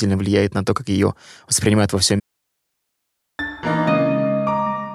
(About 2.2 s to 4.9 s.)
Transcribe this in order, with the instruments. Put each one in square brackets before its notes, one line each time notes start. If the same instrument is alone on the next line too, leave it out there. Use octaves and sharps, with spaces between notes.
[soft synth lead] D4 [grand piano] A6
[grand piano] E3 A#3 D#4
[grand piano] C#3 [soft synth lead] G#3 [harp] D#5
[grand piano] A#5 D6
[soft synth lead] A#6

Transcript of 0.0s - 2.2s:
сильно влияет на то, как ее воспринимают во всем